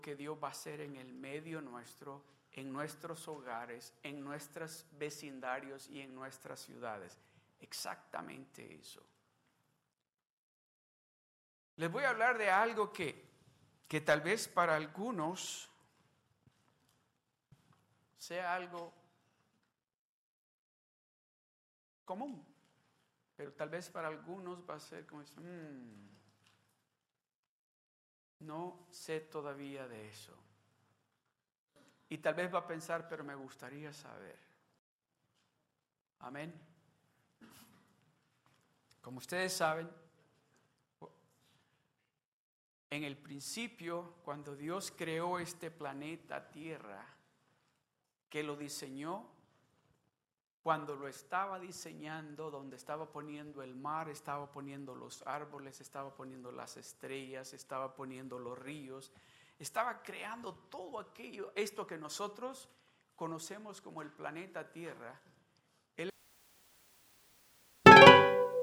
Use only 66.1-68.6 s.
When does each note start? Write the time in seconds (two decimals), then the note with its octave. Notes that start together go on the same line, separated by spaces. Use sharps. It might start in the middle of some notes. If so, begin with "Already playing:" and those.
67.86 A4
67.91 G#5
67.96 G5
68.01 C#5
68.06 B4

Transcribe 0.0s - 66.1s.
que Dios va a hacer en el medio nuestro, en nuestros hogares, en nuestros vecindarios y en nuestras ciudades. Exactamente eso. Les voy a hablar de algo que, que tal vez para algunos sea algo común, pero tal vez para algunos va a ser como, mmm, no sé todavía de eso. Y tal vez va a pensar, pero me gustaría saber. Amén. Como ustedes saben, en el principio, cuando Dios creó este planeta Tierra, que lo diseñó, cuando lo estaba diseñando, donde estaba poniendo el mar, estaba poniendo los árboles, estaba poniendo las estrellas, estaba poniendo los ríos, estaba creando todo aquello, esto que nosotros conocemos como el planeta Tierra, él